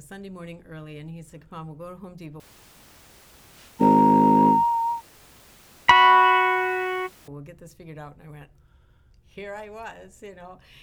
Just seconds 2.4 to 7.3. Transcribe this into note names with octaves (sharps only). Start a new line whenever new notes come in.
G#1 A#5
F#4 B5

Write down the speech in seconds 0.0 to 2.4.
a Sunday morning early, and he said, "Come on, we'll go to Home Depot.